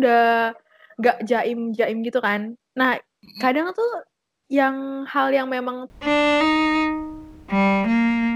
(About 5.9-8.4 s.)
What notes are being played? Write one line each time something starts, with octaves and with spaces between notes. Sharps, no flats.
D4
D#4
G3
A#3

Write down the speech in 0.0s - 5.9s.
udah gak jaim jaim gitu kan. Nah kadang tuh yang hal yang memang